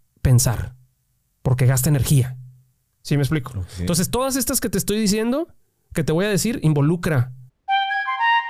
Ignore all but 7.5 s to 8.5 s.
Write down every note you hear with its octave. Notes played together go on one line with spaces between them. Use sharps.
G5
G#6
C6
A#5